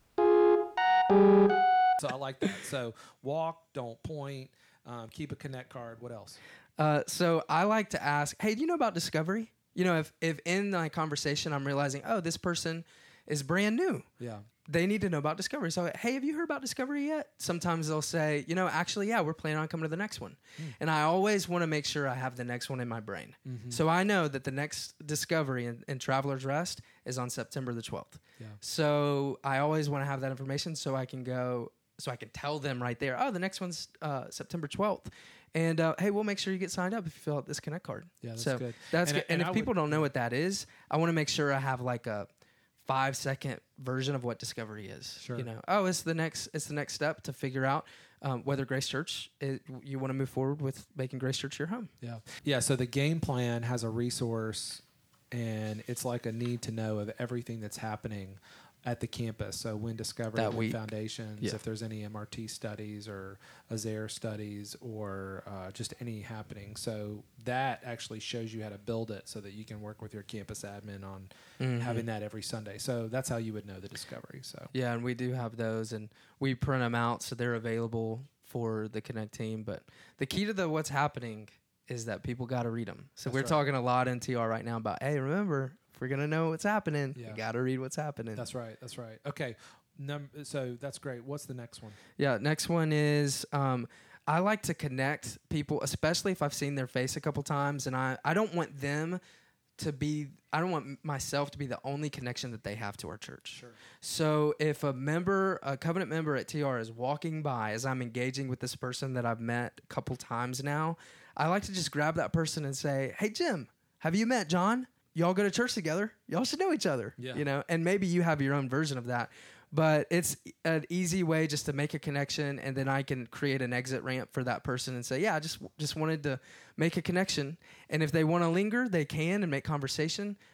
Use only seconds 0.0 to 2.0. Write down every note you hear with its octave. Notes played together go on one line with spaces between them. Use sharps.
F4 G#4
F#5 A#5
G3 G4 G#4
F#5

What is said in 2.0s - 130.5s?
So I like that. So walk, don't point. Um, keep a connect card. What else? Uh, so I like to ask, hey, do you know about Discovery? You know, if if in my conversation I'm realizing, oh, this person is brand new, Yeah. they need to know about Discovery. So, hey, have you heard about Discovery yet? Sometimes they'll say, you know, actually, yeah, we're planning on coming to the next one. And I always want to make sure I have the next one in my brain. So I know that the next Discovery in, in Traveler's Rest is on September the 12th. Yeah. So I always want to have that information so I can go, so I can tell them right there, oh, the next one's uh, September 12th. And uh, hey, we'll make sure you get signed up if you fill out this Connect card. Yeah, that's so good. That's And good. And, and I if would- people don't know what that is, I want to make sure I have like a five second version of what discovery is. Sure. You know, oh, it's the next it's the next step to figure out um, whether Grace Church is, you want to move forward with making Grace Church your home. Yeah. Yeah. So the game plan has a resource and it's like a need to know of everything that's happening at the campus. So when Discovery That. Foundations, Yeah. if there's any MRT studies or Azair studies or uh, just any happening. So that actually shows you how to build it so that you can work with your campus admin on Mhm. having that every Sunday. So that's how you would know the Discovery. So Yeah, and we do have those, and we print them out so they're available for the Connect team. But the key to the what's happening is that people got to read them. So That's we're right. talking a lot in TR right now about, hey, remember, if we're gonna know what's happening, Yeah. you got to read what's happening. That's right. That's right. Okay. Num- so that's great. What's the next one? Yeah. Next one is um, I like to connect people, especially if I've seen their face a couple times, and I I don't want them to be I don't want myself to be the only connection that they have to our church. Sure. So if a member, a covenant member at TR is walking by as I'm engaging with this person that I've met a couple times now, I like to just grab that person and say, "Hey Jim, have you met John? Y'all go to church together. Y'all should know each other." Yeah. You know, and maybe you have your own version of that. But it's an easy way just to make a connection, and then I can create an exit ramp for that person and say, "Yeah, I just just wanted to make a connection." And if they want to linger, they can and make conversation.